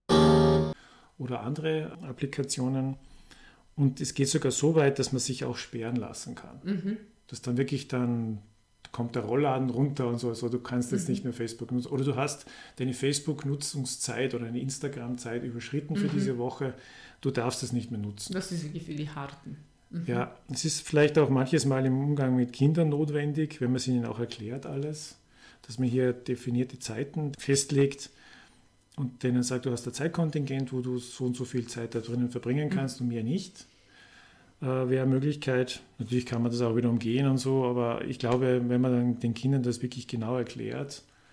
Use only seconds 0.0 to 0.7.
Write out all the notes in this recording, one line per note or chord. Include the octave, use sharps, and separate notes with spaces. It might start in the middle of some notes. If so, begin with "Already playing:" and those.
D#2 C#3 F3 A#3 C#4